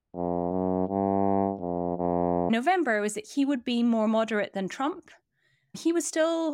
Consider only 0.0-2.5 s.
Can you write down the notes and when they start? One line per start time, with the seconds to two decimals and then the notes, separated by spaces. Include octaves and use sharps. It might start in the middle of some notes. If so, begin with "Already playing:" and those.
0.15 F2
0.51 F#2
0.88 G2
1.60 F2
1.98 F2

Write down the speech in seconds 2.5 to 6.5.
November, was that he would be more moderate than Trump he would still